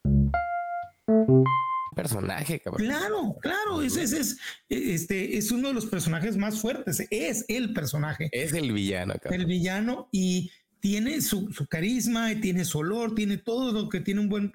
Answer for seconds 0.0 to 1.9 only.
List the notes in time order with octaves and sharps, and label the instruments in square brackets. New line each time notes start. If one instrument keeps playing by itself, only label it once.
[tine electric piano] C#2
F5
A3
C3
C6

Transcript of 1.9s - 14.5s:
personaje, cabrón. Claro, claro, ese es, es, este, es uno de los personajes más fuertes, es el personaje. Es el villano, cabrón. El villano y tiene su, carisma y tiene su olor, tiene todo lo que tiene un buen,